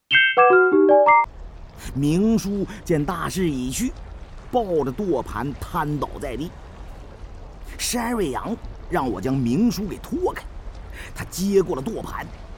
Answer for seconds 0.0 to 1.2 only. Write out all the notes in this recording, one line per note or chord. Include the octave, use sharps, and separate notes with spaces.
G6 C7 C#7 E7 F7 G7
B4 F#5 D6 G#6 E7
F#4 F6
D#4 G4
D5 G#5
A#5 D6 C7